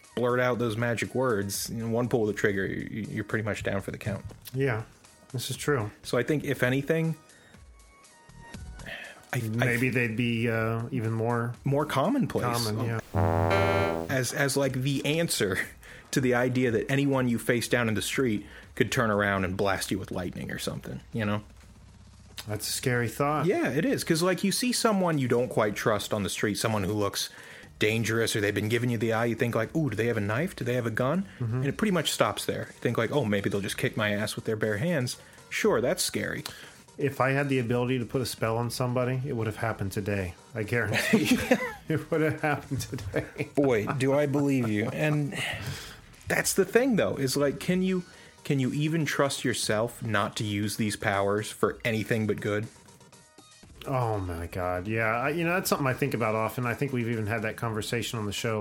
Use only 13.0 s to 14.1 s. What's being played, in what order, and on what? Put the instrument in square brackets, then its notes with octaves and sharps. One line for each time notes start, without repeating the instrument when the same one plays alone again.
[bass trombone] E2 [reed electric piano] G2
[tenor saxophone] G3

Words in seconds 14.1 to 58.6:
as as like the answer to the idea that anyone you face down in the street could turn around and blast you with lightning or something you know That's a scary thought. yeah it is because like you see someone you don't quite trust on the street someone who looks dangerous or they've been giving you the eye you think like ooh do they have a knife do they have a gun Mm-hmm. and it pretty much stops there you think like oh maybe they'll just kick my ass with their bare hands sure that's scary If I had the ability to put a spell on somebody, it would have happened today. I guarantee. it would have happened today. boy do i believe you and that's the thing though is like can you can you even trust yourself not to use these powers for anything but good Oh my god, yeah. I, you know that's something I think about often. I think we've even had that conversation on the show.